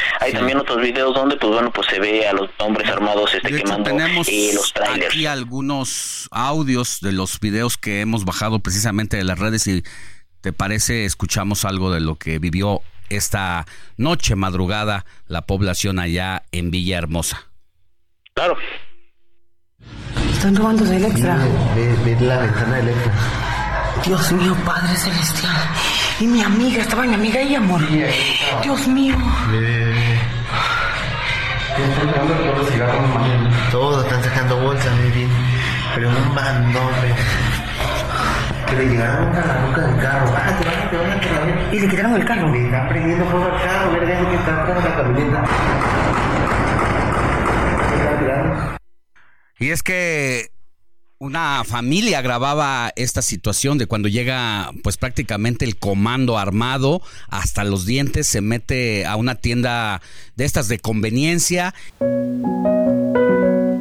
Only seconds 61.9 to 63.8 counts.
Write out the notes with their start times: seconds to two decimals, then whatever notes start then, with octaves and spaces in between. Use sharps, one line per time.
62.01 B2 C#5
62.43 F#3 B3 G#5
62.65 D#5
62.86 B2 C#5
63.15 B4
63.29 F#3 B3
63.42 C#5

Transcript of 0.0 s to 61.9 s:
Hay también otros videos donde pues bueno pues se ve a los hombres armados este quemando tenemos eh, los trailers. Aquí algunos audios de los videos que hemos bajado precisamente de las redes y te parece escuchamos algo de lo que vivió esta noche madrugada la población allá en Villahermosa. Claro. Están robando de Electra. Ve, la ventana de Electra. Dios mío, Padre Celestial. Y mi amiga, estaba mi amiga ahí, amor. Dios mío. Todos están sacando bolsas, bien. Pero un bandón, que le llegaron a la boca del carro. Bájate, bájate, bájate. Y le quitaron el carro. Le están prendiendo fuego al carro, verga, que está atrás de la camioneta. Y es que Una familia grababa esta situación de cuando llega pues prácticamente el comando armado hasta los dientes, se mete a una tienda de estas de conveniencia